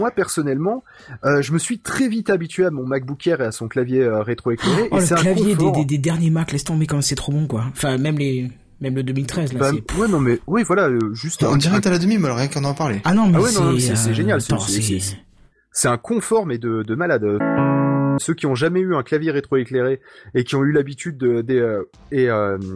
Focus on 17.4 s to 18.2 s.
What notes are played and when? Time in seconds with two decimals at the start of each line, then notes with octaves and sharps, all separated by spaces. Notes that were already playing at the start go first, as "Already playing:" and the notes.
Already playing: E3 A3 C#4
17.58 C#3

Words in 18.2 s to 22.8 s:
Ceux qui ont jamais eu un clavier rétroéclairé et qui ont eu l'habitude de, des, euh, et euh,